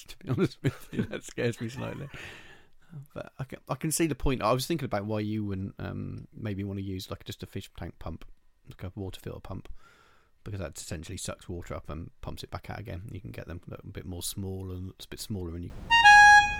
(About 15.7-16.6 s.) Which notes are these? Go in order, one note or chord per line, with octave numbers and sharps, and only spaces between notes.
A#5
G#5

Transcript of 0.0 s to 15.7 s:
To be honest with you, that scares me slightly. But I can, I can see the point. I was thinking about why you wouldn't um, maybe want to use like just a fish tank pump, like a water filter pump, because that essentially sucks water up and pumps it back out again. You can get them a bit more small and it's a bit smaller, and you